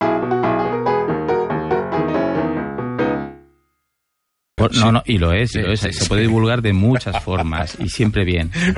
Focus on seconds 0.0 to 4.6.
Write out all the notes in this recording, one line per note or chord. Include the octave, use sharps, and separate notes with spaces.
B1 E4 G#4
B2
F#4
B1 E4 G#4
G#4
B2
A#4
E1 G#4 B4
D#2 D#3
E1 F#4 A#4
D#2 D#3
F#1 F#4 A#4
E2 D#3 E4 G#4
D#4
F#1 C#4 E4
E2 D#3
C#2
B2
C#2 B3 D#4